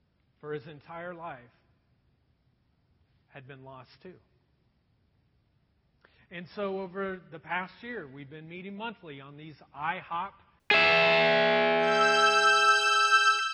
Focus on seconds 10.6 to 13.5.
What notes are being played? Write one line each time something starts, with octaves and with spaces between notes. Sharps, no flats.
G#4 E5
E6 G6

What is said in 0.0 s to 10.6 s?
for his entire life had been lost too. And so, over the past year, we've been meeting monthly on these IHOP